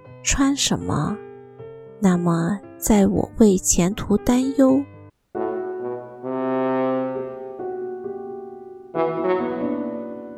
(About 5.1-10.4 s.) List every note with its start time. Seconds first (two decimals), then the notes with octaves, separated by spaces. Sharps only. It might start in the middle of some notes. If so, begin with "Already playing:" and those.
5.35 A2 F#4
5.80 B2
6.25 C3
7.15 G4
7.59 F#4
8.04 G4
8.95 E3 F#4
9.17 E4
9.24 F#3
9.39 B3
9.61 D4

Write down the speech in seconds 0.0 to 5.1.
穿什么。那么，在我为前途担忧、